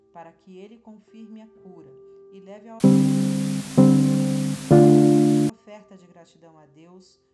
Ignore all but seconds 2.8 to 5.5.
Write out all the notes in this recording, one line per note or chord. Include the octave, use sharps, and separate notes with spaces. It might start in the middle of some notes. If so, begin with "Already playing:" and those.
D3 G3 C4
D3 G3 C4
D3 A3 D4 F4